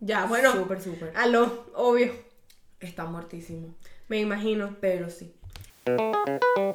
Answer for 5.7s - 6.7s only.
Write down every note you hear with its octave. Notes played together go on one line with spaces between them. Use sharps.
B2
A3
G#4
C#3
B4
G3